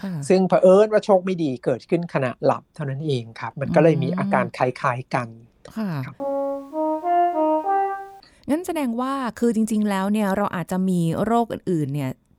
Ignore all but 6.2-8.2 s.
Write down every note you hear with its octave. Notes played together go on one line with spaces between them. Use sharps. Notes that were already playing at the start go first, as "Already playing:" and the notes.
Already playing: C#4
D#4
F4
D#4
G4